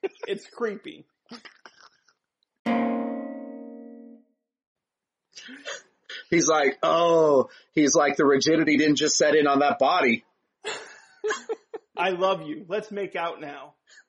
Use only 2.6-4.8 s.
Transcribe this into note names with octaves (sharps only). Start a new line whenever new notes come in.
A#3 C4 C#4 D#4